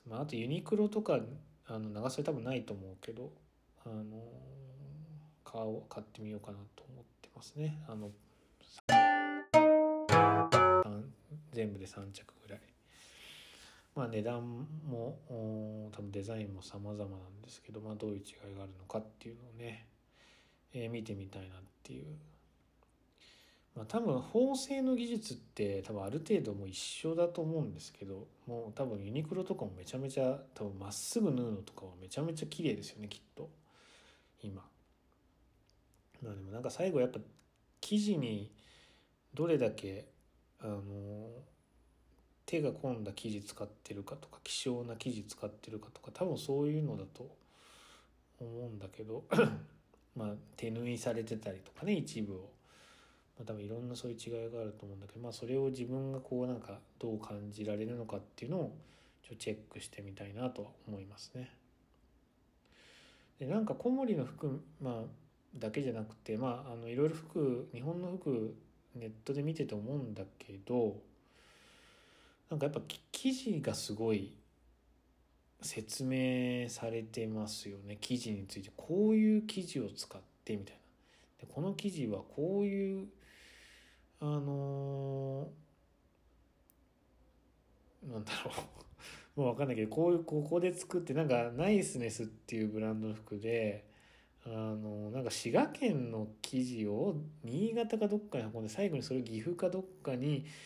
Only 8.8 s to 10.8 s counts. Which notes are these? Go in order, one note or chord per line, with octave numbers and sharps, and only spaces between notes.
D4 G4
D#4
G#2 E3
F#2 F#3 D5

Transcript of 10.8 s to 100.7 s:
全部で3着ぐらい。まあ値段も多分デザインも様々なんですけど、まあ、どういう違いがあるのかっていうのをね、えー、見てみたいなっていうまあ、多分縫製の技術って多分ある程度も一緒だと思うんですけどもう多分ユニクロとかもめちゃめちゃ多分まっすぐ縫うのとかはめちゃめちゃ綺麗ですよねきっと今。まあでもなんか最後やっぱ生地にどれだけあの手が込んだ生地使ってるかとか希少な生地使ってるかとか多分そういうのだと思うんだけどまあ手縫いされてたりとかね一部をまあ、多分いろんなそういう違いがあると思うんだけど、まあ、それを自分がこうなんかどう感じられるのかっていうのをちょチェックしてみたいなとは思いますね。でなんか小森の服、まあ、だけじゃなくて、まあ、あのいろいろ服日本の服ネットで見てて思うんだけどなんかやっぱ生地がすごい説明されてますよね。生地について。こういう生地を使ってみたいな。でこの生地はこういうあのー、なんだろう。もう分かんないけどこういうここで作ってなんかナイスネスっていうブランドの服であのなんか滋賀県の生地を新潟かどっかに運んで最後にそれを岐阜かどっかに